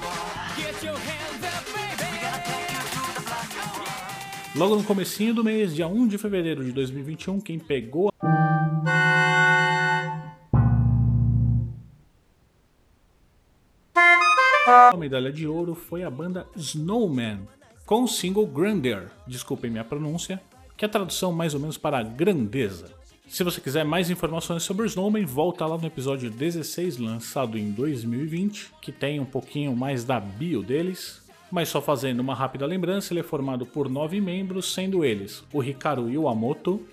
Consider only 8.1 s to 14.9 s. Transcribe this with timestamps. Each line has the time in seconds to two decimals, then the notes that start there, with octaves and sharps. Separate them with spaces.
8.23 D#3 E3 D5 G5
8.86 F#4 C5 A5 F#6
10.53 C2 A#2 D3 F3
13.96 F4
14.21 D#6
14.38 C5
14.53 D5
14.67 B3